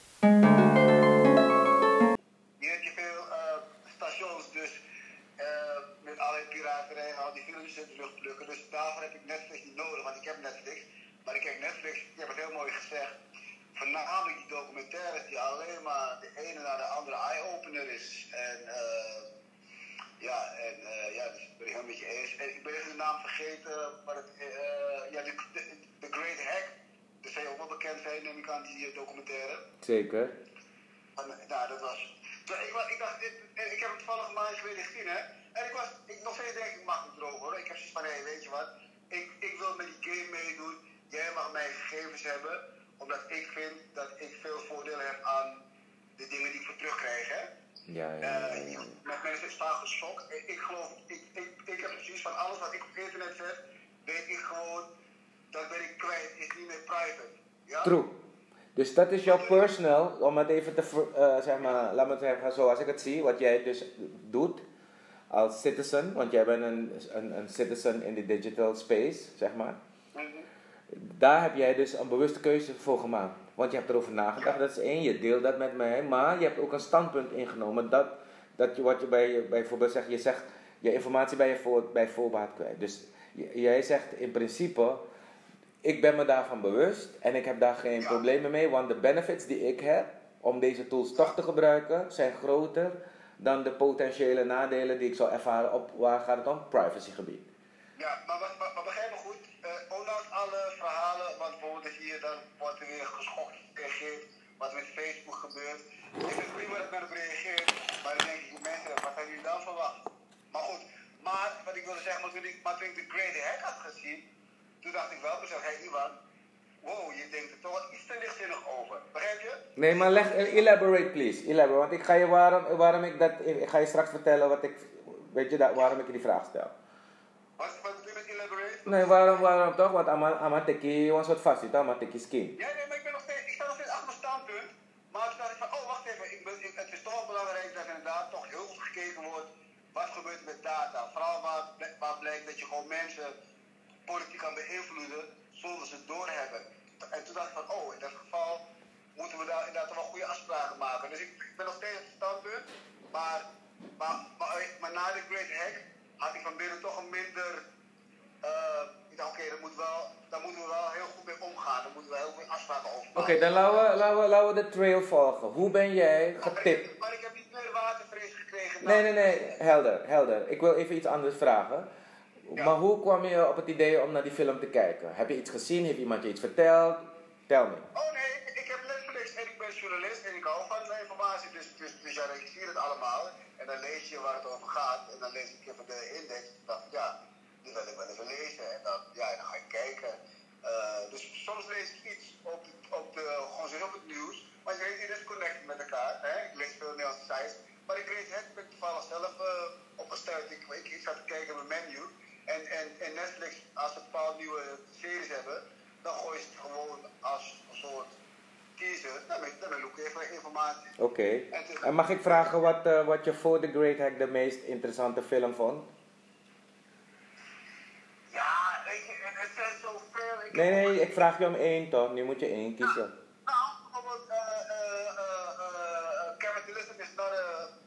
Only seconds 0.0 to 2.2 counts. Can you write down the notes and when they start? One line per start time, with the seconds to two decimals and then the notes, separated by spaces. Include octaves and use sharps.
0.23 G#3
0.43 D2
0.58 F#4
0.76 C5
0.88 A4
1.02 C6
1.25 C#4
1.37 E5
1.50 C#6
1.65 C#6
1.82 A4
2.00 A#3